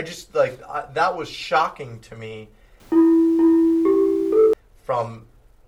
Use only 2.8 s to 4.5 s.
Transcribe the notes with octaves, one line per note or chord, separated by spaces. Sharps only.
E4
E4
G4
A4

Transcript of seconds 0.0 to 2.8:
I just like I, that was shocking to me